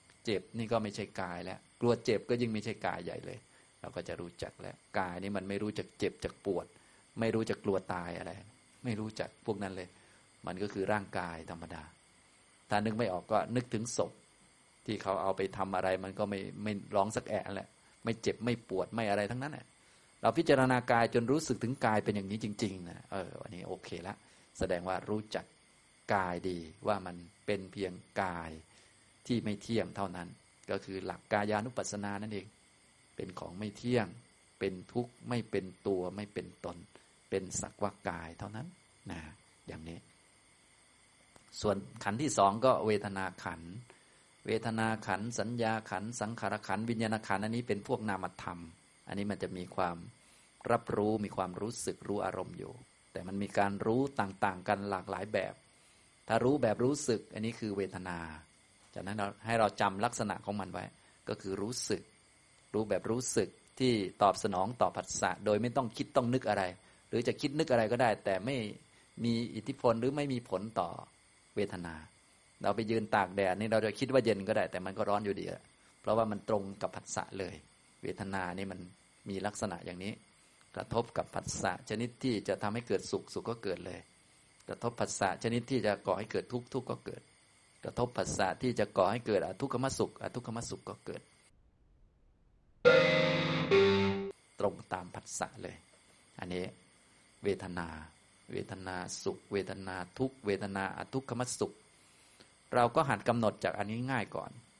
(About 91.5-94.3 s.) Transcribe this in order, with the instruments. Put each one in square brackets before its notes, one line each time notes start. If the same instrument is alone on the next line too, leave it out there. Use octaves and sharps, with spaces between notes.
[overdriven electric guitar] F2 D#3 [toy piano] B4 C5 D#5
[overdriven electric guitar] G2 [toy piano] G4